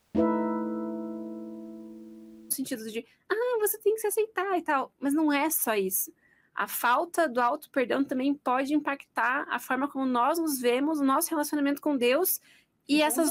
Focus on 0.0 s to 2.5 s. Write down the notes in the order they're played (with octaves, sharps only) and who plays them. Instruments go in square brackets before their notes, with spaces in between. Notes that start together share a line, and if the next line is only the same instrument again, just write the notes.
[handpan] A3 D#4 E4 B4 E5